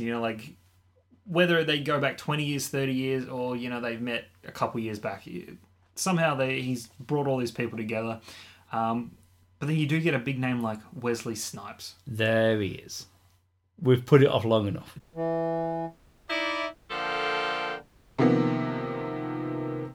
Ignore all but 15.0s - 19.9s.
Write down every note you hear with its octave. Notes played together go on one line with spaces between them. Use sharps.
E3
D#4 E4 D5
D3 F3 A#3 A4 F5 G5
C3 D#3 F3 A#3 B3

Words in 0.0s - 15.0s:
You know, like whether they go back 20 years, 30 years, or you know they've met a couple years back. Somehow they, he's brought all these people together. Um, but then you do get a big name like Wesley Snipes. There he is. We've put it off long enough.